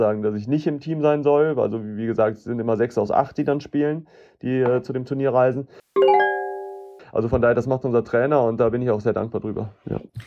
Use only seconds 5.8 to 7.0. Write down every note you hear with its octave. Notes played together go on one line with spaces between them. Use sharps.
G4
C5
G#5
F#5
D5